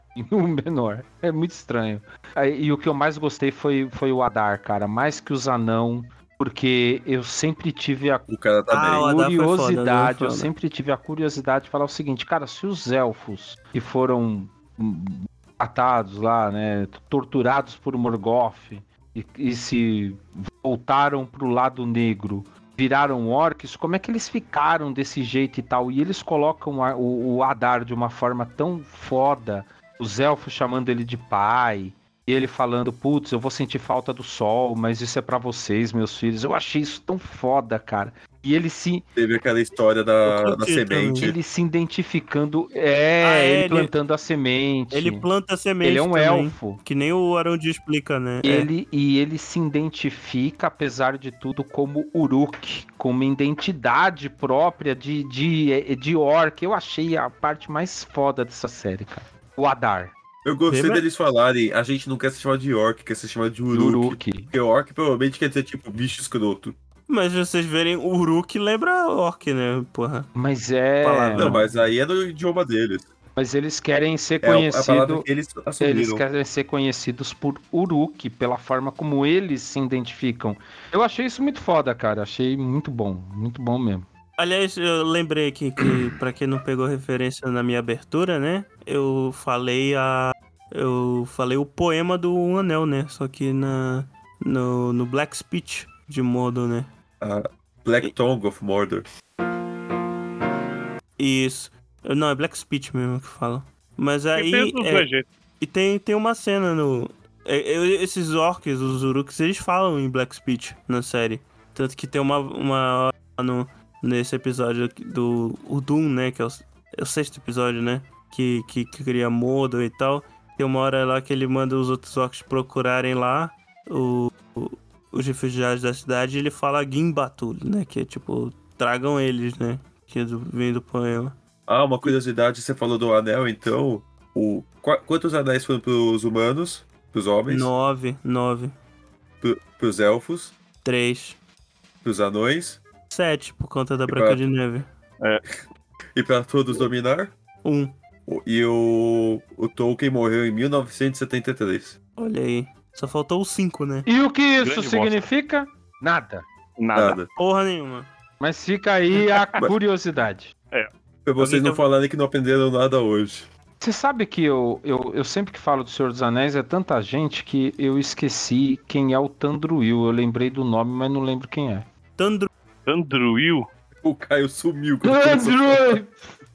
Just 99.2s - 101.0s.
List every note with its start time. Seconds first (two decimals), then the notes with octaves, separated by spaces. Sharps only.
99.39 F3 A#3 F4
99.90 F3 A#3 F4
100.40 C3 D#3 F#3 A#3 F4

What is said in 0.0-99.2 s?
Em um menor. É muito estranho. E o que eu mais gostei foi, foi o Adar, cara. Mais que os anão. Porque eu sempre tive a O cara tá Ah, bem. o Adar foi foda, curiosidade, eu sempre tive a curiosidade de falar o seguinte, cara, se os elfos que foram atados lá, né, torturados por Morgoth e, e se voltaram pro lado negro, viraram orcs, como é que eles ficaram desse jeito e tal? E eles colocam a- o, o Adar de uma forma tão foda, os elfos chamando ele de pai, e ele falando, putz, eu vou sentir falta do sol, mas isso é pra vocês, meus filhos. Eu achei isso tão foda, cara. E ele se, Teve aquela história da, da semente. ele se identificando, é, Ah, é, ele ele- plantando a semente. ele planta semente Ele é um também, elfo. Que nem o Arondir explica, né? É. Ele, E ele se identifica, apesar de tudo, como Uruk, com uma identidade própria de, de, de orc. Eu achei a parte mais foda dessa série, cara. O Adar, Eu gostei Lembra? deles falarem, a gente não quer se chamar de orc, quer se chamar de do uruk. Uruk. Porque orc provavelmente quer dizer tipo bicho escroto. Mas vocês verem, o Uruk lembra orc, né? Porra. Mas é. Palavra. Não, mas aí é no idioma deles. Mas eles querem ser É conhecidos. que eles Eles querem ser conhecidos por Uruk, pela forma como eles se identificam. Eu achei isso muito foda, cara. Achei muito bom. Muito bom mesmo. Aliás, eu lembrei aqui que, pra quem não pegou referência na minha abertura, né? Eu falei a. Eu falei o poema do Um Anel, né? Só que na. No, no Black Speech de Mordor, né? A Black Tongue of Mordor.